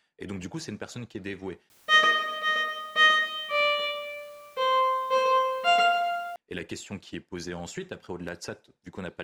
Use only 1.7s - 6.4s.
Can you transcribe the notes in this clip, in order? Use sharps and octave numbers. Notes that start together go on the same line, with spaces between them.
D#5
D#5
D#5
D5
C5
C5
F5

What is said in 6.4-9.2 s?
Et la question qui est posée ensuite, après, au-delà de ça, vu qu'on n'a pas